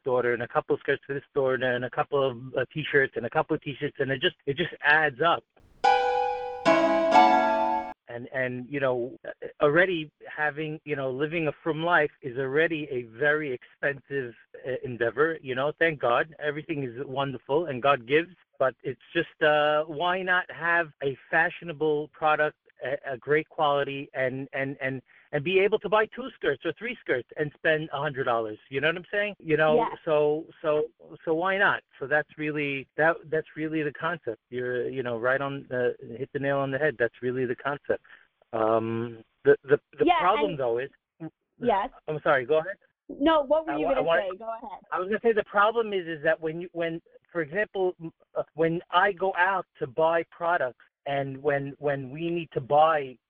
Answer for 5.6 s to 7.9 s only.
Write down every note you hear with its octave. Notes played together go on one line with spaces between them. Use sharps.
B4 G5 G#5
G#3 C#4 E4 E5
A#3 C#4 E4 F#5 A5